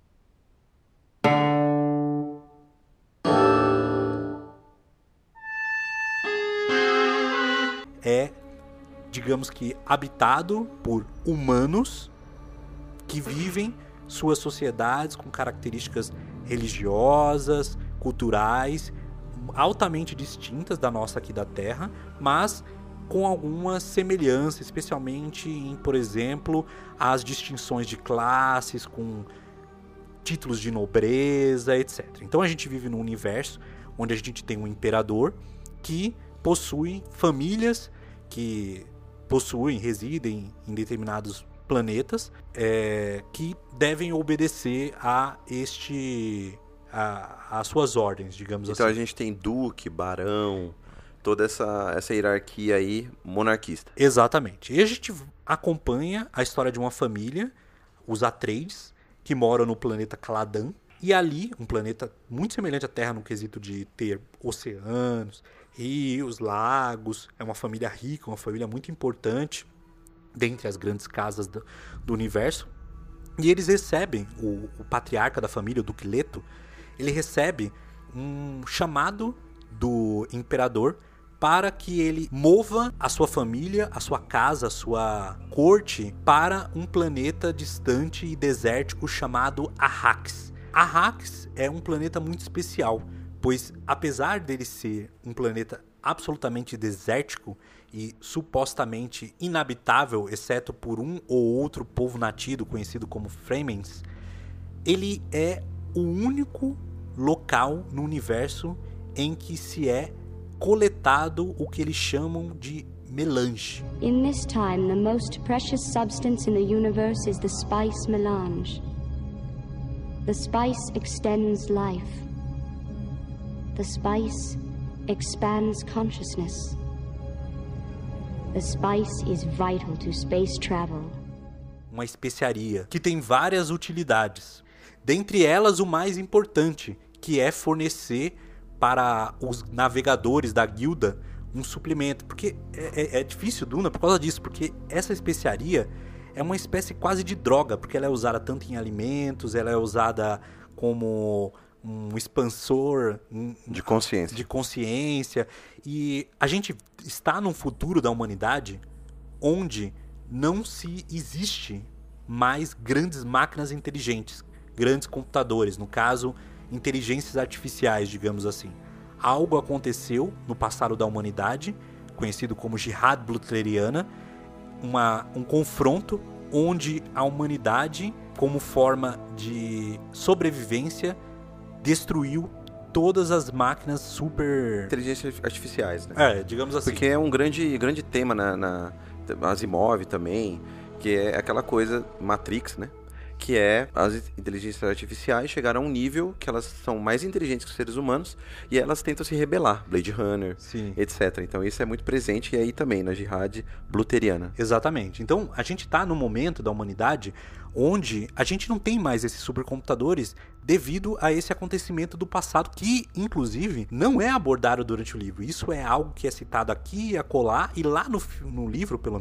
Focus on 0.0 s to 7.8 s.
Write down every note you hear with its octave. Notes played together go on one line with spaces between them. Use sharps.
D3
D#2 A2 E3 D4 G4 A4
A5
G#4
C4 F#4
B4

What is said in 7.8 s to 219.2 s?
é, digamos que, habitado por humanos que vivem suas sociedades com características religiosas, culturais, altamente distintas da nossa aqui da Terra, mas com alguma semelhança, especialmente em, por exemplo, as distinções de classes, com títulos de nobreza, etc. Então a gente vive num universo onde a gente tem um imperador que possui famílias que possuem, residem em determinados planetas é, que devem obedecer a este a, a suas ordens, digamos então assim. Então a gente tem duque, barão, toda essa, essa hierarquia aí monarquista. Exatamente. E a gente acompanha a história de uma família, os Atreides, que moram no planeta Caladan. E ali, um planeta muito semelhante à Terra no quesito de ter oceanos, rios, lagos. É uma família rica, uma família muito importante dentre as grandes casas do, do universo. E eles recebem, o, o patriarca da família, o Duque Leto, ele recebe um chamado do imperador para que ele mova a sua família, a sua casa, a sua corte para um planeta distante e desértico chamado Arrax. Arrax é um planeta muito especial, pois apesar dele ser um planeta absolutamente desértico e supostamente inabitável, exceto por um ou outro povo nativo conhecido como Fremens, ele é o único local no universo em que se é coletado o que eles chamam de melange. In this time, the most precious substance in the universe is the spice melange. The spice extends life. The spice expands consciousness. The spice is vital to space travel. Uma especiaria que tem várias utilidades. Dentre elas, o mais importante, que é fornecer para os navegadores da guilda um suplemento. Porque é, é, é, difícil, Duna, por causa disso, porque essa especiaria é uma espécie quase de droga, porque ela é usada tanto em alimentos, ela é usada como um expansor de consciência. de consciência. E a gente está num futuro da humanidade onde não se existe mais grandes máquinas inteligentes, grandes computadores. No caso, inteligências artificiais, digamos assim. Algo aconteceu no passado da humanidade, conhecido como Jihad Butleriana, uma, um confronto onde a humanidade, como forma de sobrevivência, destruiu todas as máquinas super. Inteligências artificiais, né? É, digamos assim. Porque é um grande, grande tema na, na Asimov também, que é aquela coisa Matrix, né? que é as inteligências artificiais chegaram a um nível que elas são mais inteligentes que os seres humanos e elas tentam se rebelar, Blade Runner, Sim. etc. Então isso é muito presente e aí também na jihad bluteriana. Exatamente. Então a gente está no momento da humanidade onde a gente não tem mais esses supercomputadores devido a esse acontecimento do passado que, inclusive, não é abordado durante o livro. Isso é algo que é citado aqui e acolá e lá no, no livro, pelo